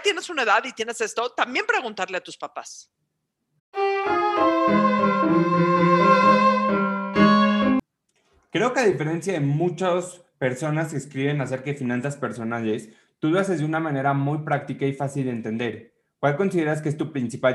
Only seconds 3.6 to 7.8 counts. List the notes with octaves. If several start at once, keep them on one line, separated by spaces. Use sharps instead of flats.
G4
F4 G#4
E4 C5
G#3
G3
E3
F3 C5
F3
F3
G3
G#3
G3
G#3 C#5
C4